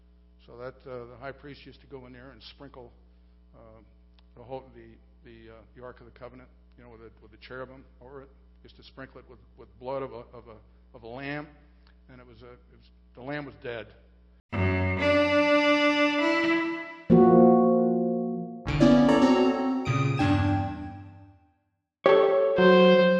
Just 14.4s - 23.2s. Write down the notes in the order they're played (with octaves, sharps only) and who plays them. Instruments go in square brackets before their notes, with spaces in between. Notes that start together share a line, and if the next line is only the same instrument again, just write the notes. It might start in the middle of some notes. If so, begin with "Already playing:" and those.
[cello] F#2
D4
E4
[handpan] F3 A#3 F#4
[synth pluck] G1 C2 D3 D7
A#3 B3 C#4 E4 D5
A4 C#5 D5 A#5
C4 F#4 A4 A#5
A#2 C#3 D#6 D7
E2 G2 D4 G5 G#6 E7
[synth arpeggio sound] G4 A4 [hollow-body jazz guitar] C#5
[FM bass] F#3 [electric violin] C5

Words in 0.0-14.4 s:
So that uh, the high priest used to go in there and sprinkle uh, the whole the the, uh, the Ark of the Covenant, you know, with the, with the cherubim over it. Used to sprinkle it with, with blood of a of a of a lamb, and it was a it was, the lamb was dead,